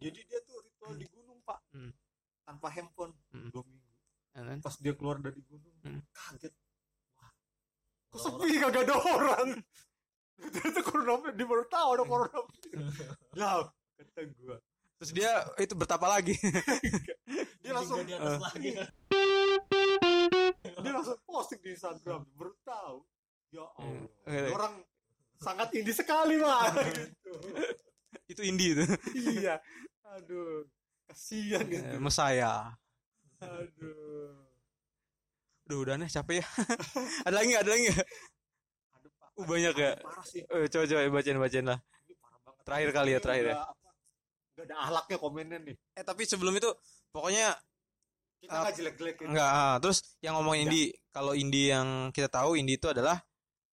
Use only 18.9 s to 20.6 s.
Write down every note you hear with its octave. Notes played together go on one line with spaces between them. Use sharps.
G4
G4
F4
F#4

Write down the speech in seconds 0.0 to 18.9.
Jadi dia tuh ritual di gunung, Pak. Hmm. Tanpa handphone Hmm. dua minggu. Ya kan? Pas dia keluar dari gunung, Hmm. kaget. Wah. Kok sepi kagak ada orang. Ternyata corona dia baru tahu ada corona. Lah, kata gua. Terus dia itu bertapa lagi. Dia langsung di atas lagi